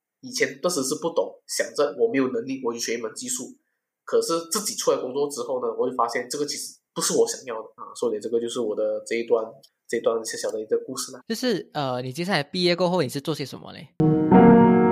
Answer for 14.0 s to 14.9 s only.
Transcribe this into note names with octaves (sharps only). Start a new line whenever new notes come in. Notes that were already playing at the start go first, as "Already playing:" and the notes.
Already playing: D#3 F#3
F#3 A#3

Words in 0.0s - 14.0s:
以前当时是不懂，想着我没有能力，我就学一门技术。可是自己出来工作之后呢，我就发现这个其实不是我想要的啊。所以这个就是我的这一段这段小小的一个故事呢。就是呃，你接下来毕业过后你是做些什么呢？